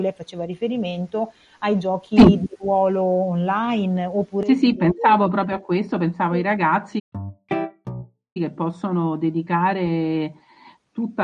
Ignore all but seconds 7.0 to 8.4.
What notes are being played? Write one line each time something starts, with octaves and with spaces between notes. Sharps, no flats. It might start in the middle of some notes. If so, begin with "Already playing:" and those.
G2
E3 G3 E4 G4
B1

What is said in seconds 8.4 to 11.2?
che possono dedicare tutta